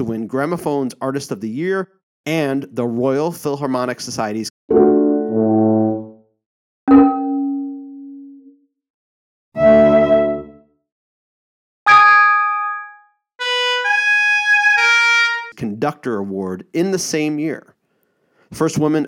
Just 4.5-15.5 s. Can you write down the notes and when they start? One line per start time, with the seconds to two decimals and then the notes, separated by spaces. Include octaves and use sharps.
4.70 A3 D4 F4 F#4
5.30 A2
6.88 C#4 A#4
9.57 D2 E5
11.86 G#5 D#6 G#6 D7
13.40 B4
13.85 G#5
14.78 A#4